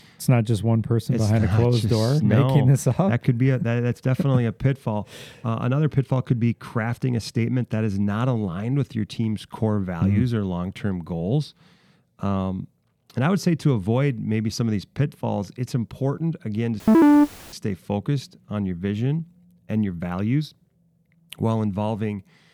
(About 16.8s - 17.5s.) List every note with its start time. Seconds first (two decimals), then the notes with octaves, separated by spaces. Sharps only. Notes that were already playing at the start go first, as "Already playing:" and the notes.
16.88 A3
16.95 E4
17.02 D4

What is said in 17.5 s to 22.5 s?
stay focused on your vision and your values while involving